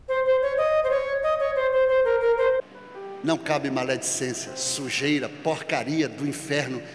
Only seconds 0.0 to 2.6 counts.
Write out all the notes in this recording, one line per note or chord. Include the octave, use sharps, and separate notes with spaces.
C5
C5
C#5
D#5
C5
C#5
D#5
C#5
C5
C5
C5
A#4
A#4
C5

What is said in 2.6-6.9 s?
não cabe maledicência, sujeira, porcaria do inferno